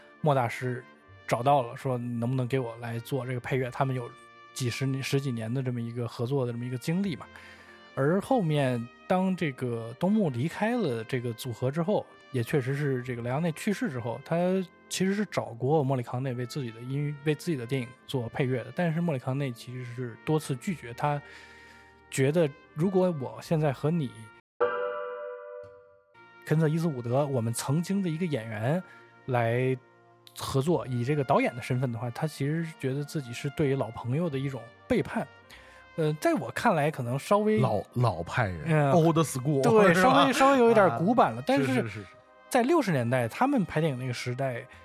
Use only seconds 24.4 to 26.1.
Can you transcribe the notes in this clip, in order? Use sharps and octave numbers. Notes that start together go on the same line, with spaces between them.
B4 D5 D6 E6 F6 G6